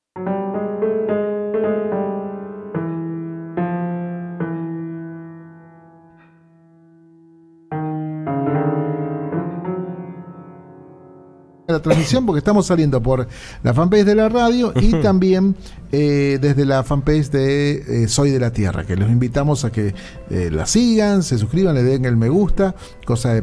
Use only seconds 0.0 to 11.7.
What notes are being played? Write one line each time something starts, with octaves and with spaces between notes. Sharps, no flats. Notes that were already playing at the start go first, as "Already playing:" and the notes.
F#3
G3
G#3
A3
G#3
A3
G#3
G3
E3
F3
E3
D#3
C#3
D3
D#3
E3
F3
F#3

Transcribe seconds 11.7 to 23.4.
a la transmisión, porque estamos saliendo por la fanpage de la radio y también eh, desde la fanpage de eh, Soy de la Tierra, que los invitamos a que eh, la sigan, se suscriban, le den el me gusta, cosa de